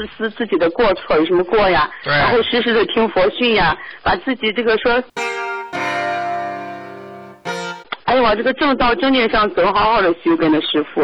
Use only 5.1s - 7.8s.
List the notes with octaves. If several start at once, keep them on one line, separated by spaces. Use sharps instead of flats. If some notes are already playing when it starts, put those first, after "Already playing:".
A#3 G4 A#4
G2 C3 F4
F3 A4 A#4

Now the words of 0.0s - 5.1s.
思自己的过错有什么过呀，对然后时时的听佛训呀，把自己这个说，